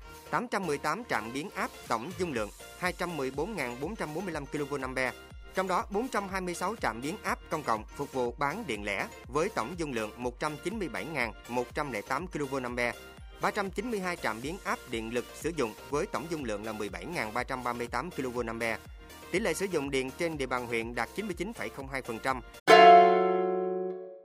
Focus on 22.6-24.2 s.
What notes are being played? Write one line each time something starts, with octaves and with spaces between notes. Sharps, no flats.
F#3 F4 A4 E5 F5